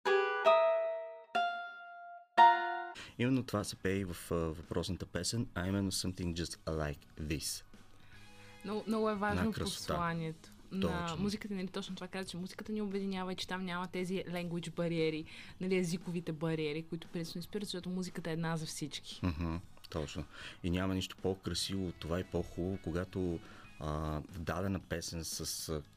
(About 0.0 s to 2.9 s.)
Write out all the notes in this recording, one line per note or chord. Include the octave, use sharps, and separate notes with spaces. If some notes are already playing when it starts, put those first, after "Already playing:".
G4 G#4 B4
A#4 E5 D#6
F5
F4 F5 F#5 A#5